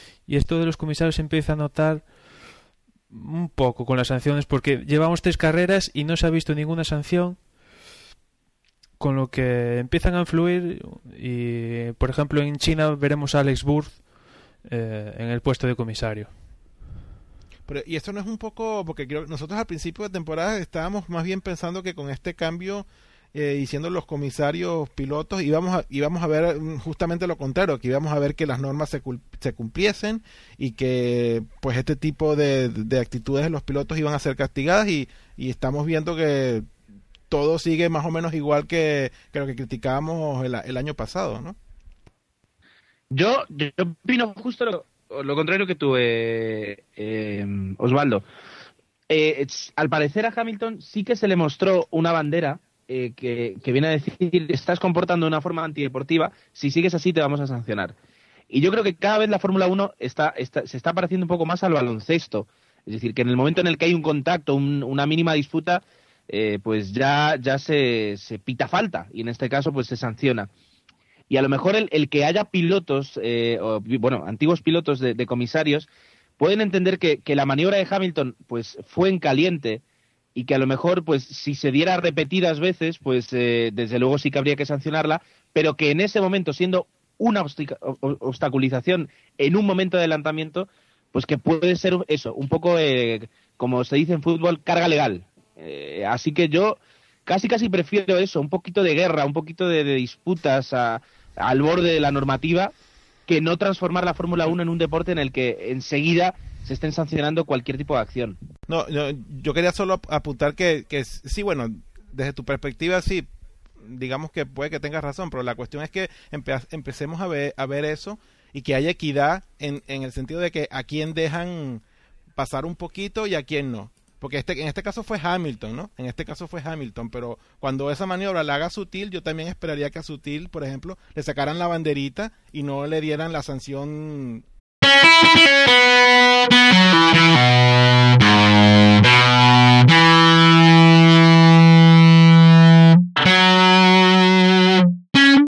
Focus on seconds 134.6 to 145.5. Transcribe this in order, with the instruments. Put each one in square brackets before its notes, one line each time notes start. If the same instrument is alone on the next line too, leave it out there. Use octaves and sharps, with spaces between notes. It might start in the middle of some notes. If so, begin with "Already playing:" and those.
[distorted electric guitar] C#4
E4
E4
E4
C#4
B3
B3
F#3
E3
E3
B2
G#2
B2
E3
F#3
C#4